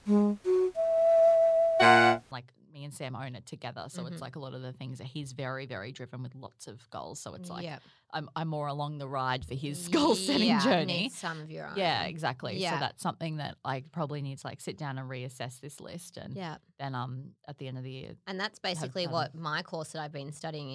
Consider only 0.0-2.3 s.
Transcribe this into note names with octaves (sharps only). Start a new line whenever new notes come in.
G#3
F#4
E5
A#2 F#5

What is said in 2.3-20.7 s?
like me and Sam own it together. So Mhm. it's like a lot of the things that he's very, very driven with lots of goals. So it's like yeah. I'm I'm more along the ride for his goal setting Yeah, journey. some of your own. Yeah, exactly. Yeah. So that's something that I probably need to like sit down and reassess this list and Yeah. then um at the end of the year And that's basically what my course that I've been studying